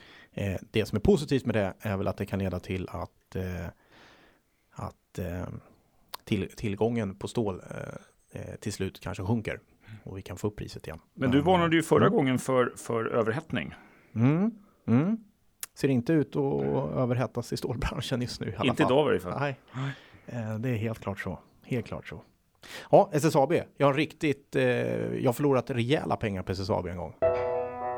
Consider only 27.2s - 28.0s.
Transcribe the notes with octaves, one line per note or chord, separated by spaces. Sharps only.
B2 E5
B3
B2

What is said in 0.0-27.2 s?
det. Det som är positivt med det är väl att det kan leda till att, att till, tillgången på stål till slut kanske sjunker och vi kan få upp priset igen. Men du varnade ju förra mm. gången för, för överhettning. Mm, mm. Ser inte ut att överhettas i stålbranschen just nu i Inte fall. idag i varje fall. Nej, Eh, det är helt klart så. Helt klart så. Ja, SSAB. Jag har riktigt, eh, jag har förlorat rejäla pengar på SSAB en gång.